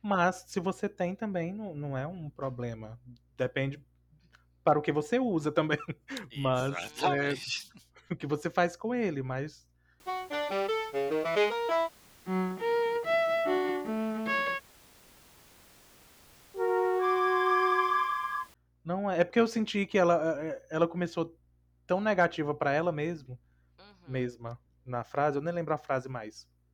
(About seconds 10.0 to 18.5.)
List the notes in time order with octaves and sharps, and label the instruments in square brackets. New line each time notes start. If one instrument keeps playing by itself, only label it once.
[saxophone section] F#4
D4
G3
A4
C#3
D#3
E3
G#3
A#4
E4
[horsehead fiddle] F#3
A#4
E5
D4 F#4
A3
C#5
[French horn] F#4 [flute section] A#4
[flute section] C6 D6 G#6